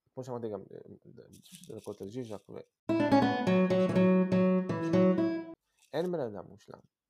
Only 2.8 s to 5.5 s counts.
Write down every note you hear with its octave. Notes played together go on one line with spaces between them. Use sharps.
E4
D4
C#4
B3
F#3
F#3
E3
F#3
F#3
E3
F#3
E4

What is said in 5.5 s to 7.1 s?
אין בן אדם מושלם,